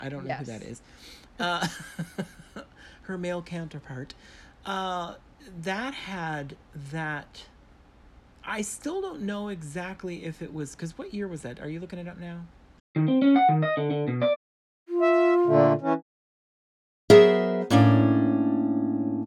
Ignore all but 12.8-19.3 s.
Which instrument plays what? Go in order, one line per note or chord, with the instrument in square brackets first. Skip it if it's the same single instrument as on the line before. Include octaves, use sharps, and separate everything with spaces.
[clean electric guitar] D#3
C4
C#4
F#5
D#3
D#5
D3
D3
B2
D5
[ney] F4
[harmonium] E5
A#2 D3 A3
E3 C#4
[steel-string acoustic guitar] F#3 B3 G#4 A#4 C5 E5
A2 A#3 C#4 D4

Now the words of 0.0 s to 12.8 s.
I don't know who that is. Uh, her male counterpart. Uh, that had that. I still don't know exactly if it was because what year was that? Are you looking it up now?